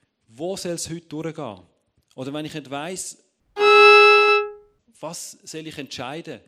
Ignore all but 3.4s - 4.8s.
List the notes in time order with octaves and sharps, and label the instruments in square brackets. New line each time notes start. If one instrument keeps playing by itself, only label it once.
[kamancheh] G#4 E6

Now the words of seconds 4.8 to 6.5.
was soll ich entscheiden?